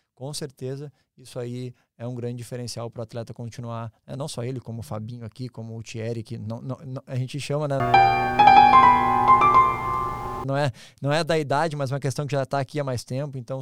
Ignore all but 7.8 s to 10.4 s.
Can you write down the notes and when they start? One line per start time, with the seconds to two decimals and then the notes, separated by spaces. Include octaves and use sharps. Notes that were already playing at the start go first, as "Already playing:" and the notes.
Already playing: B2 F5
7.94 G5
8.39 G#5
8.47 G5
8.56 G#5
8.73 C6
8.83 B5
9.28 C6
9.41 D6
9.54 C6